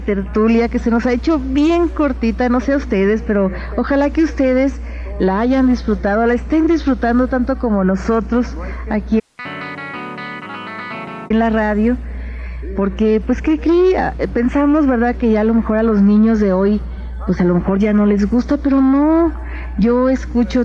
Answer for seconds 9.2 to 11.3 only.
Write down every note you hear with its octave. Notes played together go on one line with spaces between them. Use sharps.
B3
F#2 D3 F#3 A3
B3
C#4
D2 D3 F#3 B3
B3
G#2 F#3 B3
C#4
B3
A3
B3
E2 C#3 F#3 A3
A3